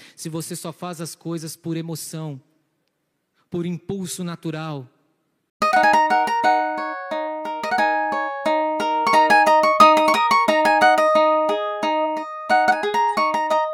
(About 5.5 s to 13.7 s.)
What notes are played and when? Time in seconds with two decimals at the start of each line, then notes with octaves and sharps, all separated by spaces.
5.62 D#5
5.73 D#4 F#5
5.83 G#5
5.93 A#5
6.10 A#4 F#5
6.27 A#5
6.44 D#4 F#5
6.78 C#5
7.11 D#4
7.45 A#4
7.63 D#5
7.71 F#5
7.78 D#4 G#5
8.12 C#5
8.46 D#4
8.80 A#4
9.07 C#6
9.13 D#4 A#5
9.30 G#5
9.46 D#5 A#5
9.63 C#6
9.80 D#4 D#6
9.97 D#6
10.08 C#6
10.14 A#4 D#6
10.31 C#6
10.48 D#4 A#5
10.65 G#5
10.81 D#5 F#5
10.98 D#5
11.15 D#4
11.49 G#4
11.83 D#4
12.17 D#5
12.49 D#4 F#5
12.68 F#5
12.72 G#5
12.83 G#4
12.94 A#5
13.17 D#4 C#6
13.34 A#5
13.50 D#5 A#5